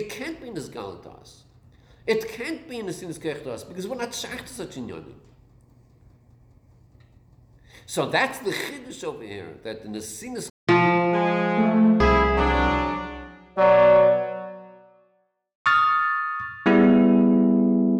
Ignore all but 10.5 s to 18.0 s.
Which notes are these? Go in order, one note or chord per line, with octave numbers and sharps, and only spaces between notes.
F3
G#3
A3
C2 E4 G#4
F#3 D4
B2 F#3 D5
C#6 D#6 F6 A6
G3 B3 E4 G#4